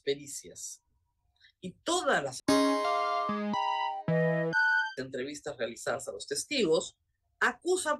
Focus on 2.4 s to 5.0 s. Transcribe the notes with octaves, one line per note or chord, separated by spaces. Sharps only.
C#4 D#4 G#4 C6
F5 D6
G#3
G5 A#5 B5
E3 B4 D#5
A5 F#6 G6